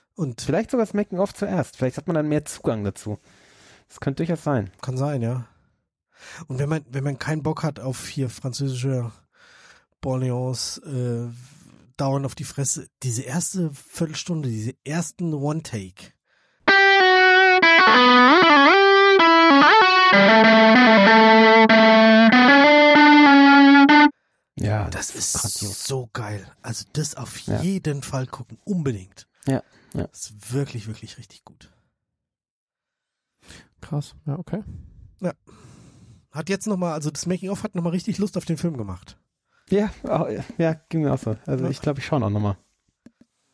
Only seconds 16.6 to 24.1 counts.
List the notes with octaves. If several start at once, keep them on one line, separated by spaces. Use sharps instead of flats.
G4
F#4
E4
F#4
A3
B3
F#4
E4
D4
C#4
G4
E4
C#4
D4
A4
F#4
G3
A3
A3
B3
A3
G3
A3
A3
B3
C#4
D4
D4
C#4
D4